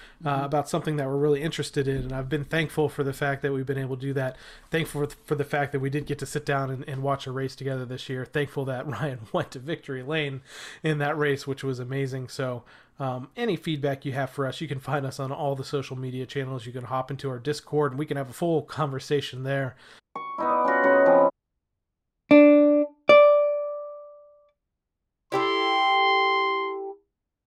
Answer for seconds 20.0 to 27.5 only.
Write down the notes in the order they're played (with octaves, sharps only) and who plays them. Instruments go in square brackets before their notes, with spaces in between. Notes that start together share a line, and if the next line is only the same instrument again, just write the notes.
[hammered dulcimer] C#6
B3 D#4 E4
D5
C#4 F4 F#4
C#3 D#4 F#4
F3 C4 C#4 B4
[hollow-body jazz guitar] D4
D5
[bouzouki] E4 G4 A4 [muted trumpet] C6